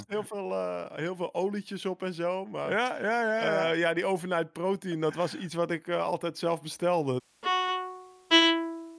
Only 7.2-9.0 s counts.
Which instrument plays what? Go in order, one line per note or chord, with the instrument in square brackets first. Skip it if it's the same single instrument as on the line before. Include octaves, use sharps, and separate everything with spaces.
[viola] F#4
E4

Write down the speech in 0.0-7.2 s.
heel veel, eh, heel veel olietjes op en zo. Maar Ja, ja, ja. ja. Eh, ja, die overnight protein, dat was iets wat ik eh, altijd zelf bestelde.